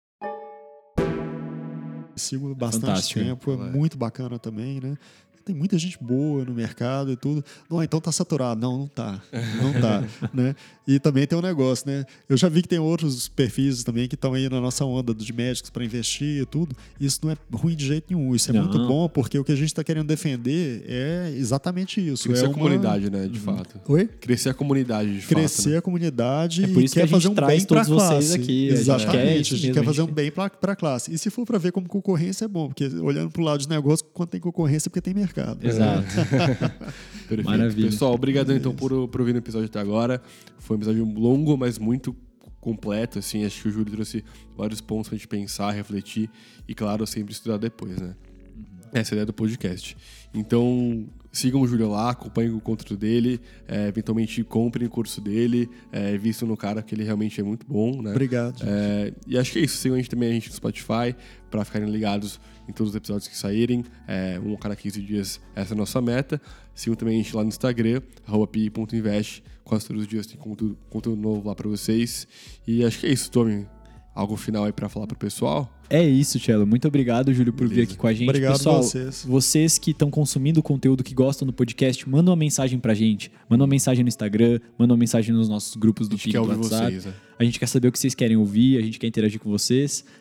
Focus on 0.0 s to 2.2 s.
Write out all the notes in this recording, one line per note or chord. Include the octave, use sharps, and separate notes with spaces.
A4 D5 G#5
D#3 E3 A#3 C#4 G4 A4 C#5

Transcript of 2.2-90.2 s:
Sigo bastante Fantástico, tempo, é é. muito bacana também, né? Tem muita gente boa no mercado e tudo. Não, então tá saturado. Não, não tá. Não tá, né? E também tem um negócio, né? Eu já vi que tem outros perfis também que estão aí na nossa onda de médicos para investir e tudo. Isso não é ruim de jeito nenhum. Isso é Não. muito bom, porque o que a gente está querendo defender é exatamente isso. Crescer é a uma- comunidade, né, de fato. Oi? Crescer a comunidade, de crescer fato. né? a comunidade É por e isso que quer a gente fazer um traz bem para a todos vocês classe. aqui, a gente Exatamente. quer a gente quer a fazer um bem para a classe. E se for para ver como concorrência é bom, porque olhando para o lado de negócio, quando tem concorrência é porque tem mercado. Exato. Perfeito. Maravilha. Pessoal, obrigado então por, por ouvir o episódio até agora. Foi um episódio longo, mas muito completo, assim. Acho que o Júlio trouxe vários pontos pra gente pensar, refletir e, claro, sempre estudar depois, né? Essa é a ideia do podcast. Então, sigam o Júlio lá, acompanhem o conteúdo dele, é, eventualmente comprem o curso dele, é, visto no cara que ele realmente é muito bom, né? Obrigado. É, e acho que é isso. Sigam a gente também a gente no Spotify para ficarem ligados em todos os episódios que saírem. É, um a cada 15 dias, essa é a nossa meta. Sigam também a gente lá no Instagram, pi.invest. Quase todos os dias tem conteúdo, conteúdo novo lá para vocês. E acho que é isso, Tommy. Algo final aí para falar pro pessoal? É isso, Tchelo. Muito obrigado, Júlio, por vir Beleza. aqui com a gente. Obrigado Pessoal, vocês. vocês que estão consumindo o conteúdo, que gostam do podcast, manda uma mensagem pra gente. Manda uma mensagem no Instagram, manda uma mensagem nos nossos grupos A do quer do WhatsApp. vocês, né? A gente quer saber o que vocês querem ouvir, a gente quer interagir com vocês.